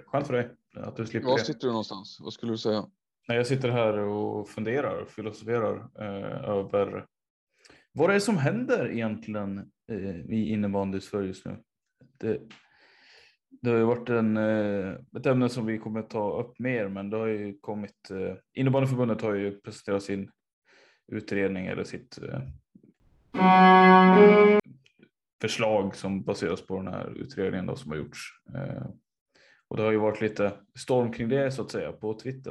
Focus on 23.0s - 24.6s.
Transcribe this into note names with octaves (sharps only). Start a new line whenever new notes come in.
F#3
G#3